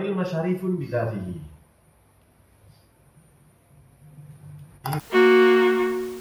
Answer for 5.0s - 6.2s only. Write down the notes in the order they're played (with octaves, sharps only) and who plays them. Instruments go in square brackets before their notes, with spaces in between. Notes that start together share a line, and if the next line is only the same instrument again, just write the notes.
[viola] A#3 F#4